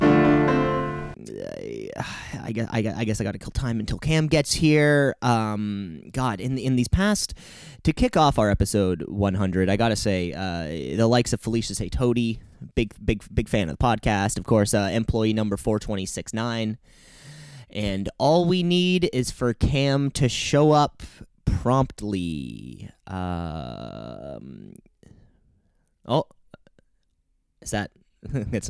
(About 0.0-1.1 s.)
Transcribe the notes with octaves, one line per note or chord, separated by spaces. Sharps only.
D3 F3 A3 D4
D4
C4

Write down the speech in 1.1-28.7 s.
I guess I, guess- I guess I got to kill time until Cam gets here. Um, God, in in these past to kick off our episode 100, I gotta say uh, the likes of Felicia Saytodi, big big big fan of the podcast, of course. Uh, employee number 4269. And all we need is for Cam to show up promptly. Um, oh, is that? that's